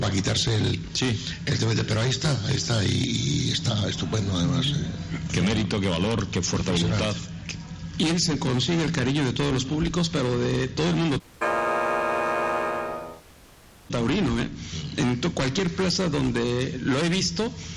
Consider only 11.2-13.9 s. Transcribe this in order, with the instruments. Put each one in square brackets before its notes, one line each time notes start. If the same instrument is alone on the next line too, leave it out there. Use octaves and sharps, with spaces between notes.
[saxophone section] E2 A#2 C#3 D#5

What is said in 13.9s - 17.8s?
taurino. ¿eh? En to- cualquier plaza donde lo he visto,